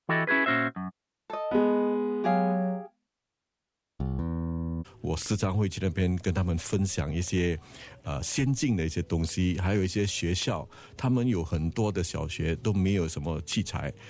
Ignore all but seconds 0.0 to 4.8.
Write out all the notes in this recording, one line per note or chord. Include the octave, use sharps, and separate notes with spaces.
E3 E4 F#4 G4 A4 D#5
C#4 E4 F#4 G#4 B4
A#2 C#4 F#4 C5 E5
F#2
A4 D#5
G#3 B3
F#3 G4 G#4 F5
C2
E2